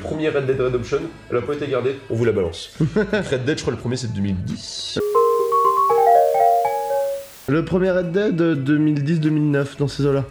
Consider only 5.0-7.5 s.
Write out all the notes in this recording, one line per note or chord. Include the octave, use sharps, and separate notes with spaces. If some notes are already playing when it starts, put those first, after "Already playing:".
Already playing: G#4
A#4 C6
G4
C#6
G4 C6
C#6
A#4 G#5
G5
F5
C#5 D#5
G5
A#4 F5
C#5 G#5
C#5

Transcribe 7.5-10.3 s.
Le premier Red Dead, euh, 2010-2009, dans ces eaux-là.